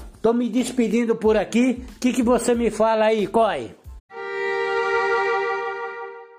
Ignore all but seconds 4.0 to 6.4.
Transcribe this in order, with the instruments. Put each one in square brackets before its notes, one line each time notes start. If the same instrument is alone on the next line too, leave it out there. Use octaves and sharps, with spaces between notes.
[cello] G4 A#4